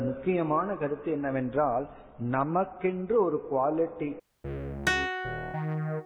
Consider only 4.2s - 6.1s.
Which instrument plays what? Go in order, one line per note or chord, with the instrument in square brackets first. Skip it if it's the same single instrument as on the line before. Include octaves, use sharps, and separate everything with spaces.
[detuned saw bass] C#2
[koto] F#4
[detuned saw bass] D#1
D#3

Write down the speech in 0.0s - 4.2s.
முக்கியமான கருத்து என்னவென்றால் நமக்கென்று ஒரு குவாலிட்டி